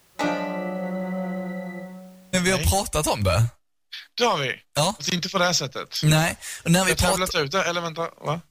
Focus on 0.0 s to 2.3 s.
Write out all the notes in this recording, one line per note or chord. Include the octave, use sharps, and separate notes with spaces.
F3 F#3 G#3 D4 B6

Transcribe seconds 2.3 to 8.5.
Men vi har pratat om det. Det har vi. Ja. Fast inte på det här sättet. Nej, och när vi, Vi tävlat ut det, eller vänta, va?